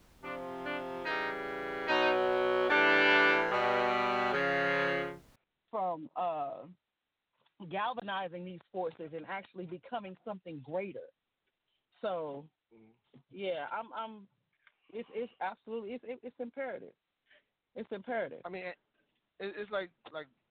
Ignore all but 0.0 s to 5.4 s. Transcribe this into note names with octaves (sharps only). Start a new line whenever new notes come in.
C3 F3 D4
D4
C#3 E3 G3 D#4
B2 F#3 D#4
A2 E3 G3 D4
B2 G3
C#3 F3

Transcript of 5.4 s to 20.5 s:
from uh, galvanizing these forces and actually becoming something greater. So, Mhm. yeah, I'm, I'm, it's, it's absolutely, it's, it's imperative. It's imperative. I mean, it's like like